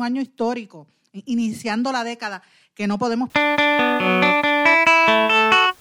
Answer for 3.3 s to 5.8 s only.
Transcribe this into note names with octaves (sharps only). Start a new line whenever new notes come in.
D4
D4
B3
F#3
D4
D4
E4
E4
A3
A4
F#4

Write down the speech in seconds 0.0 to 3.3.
año histórico, iniciando la década, que no podemos